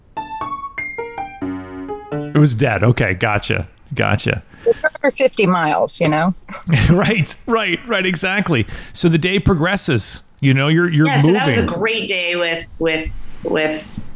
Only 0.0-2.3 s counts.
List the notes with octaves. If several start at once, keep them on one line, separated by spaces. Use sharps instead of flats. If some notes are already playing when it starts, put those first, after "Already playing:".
A5
C#6
C7
A#4
G5
F#2
G#4
D3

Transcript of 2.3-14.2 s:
It was dead. Okay, gotcha. Gotcha. For 50 miles, you know? right, right, right, exactly. So the day progresses. You know, you're you're Yeah, so moving. that was a great day with with with.